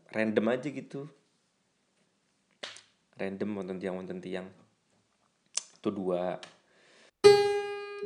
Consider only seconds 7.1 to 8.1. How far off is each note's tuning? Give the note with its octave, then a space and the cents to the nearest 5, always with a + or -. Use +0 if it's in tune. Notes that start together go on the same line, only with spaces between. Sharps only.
G#4 -35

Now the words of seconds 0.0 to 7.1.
random aja gitu. Random wonten tiang wonten tiang. Itu dua.